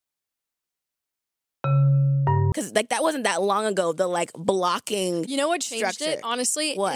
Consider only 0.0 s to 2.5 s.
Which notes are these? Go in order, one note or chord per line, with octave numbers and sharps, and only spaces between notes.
C#3
G2